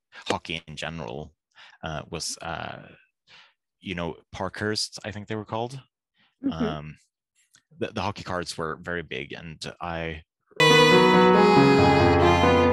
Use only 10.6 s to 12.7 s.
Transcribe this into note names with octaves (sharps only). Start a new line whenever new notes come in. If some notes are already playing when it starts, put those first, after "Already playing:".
Already playing: D#3 B4
B3
F#3
F#3
G#3 G#4
C#3
F2
F2
F3 F4
B3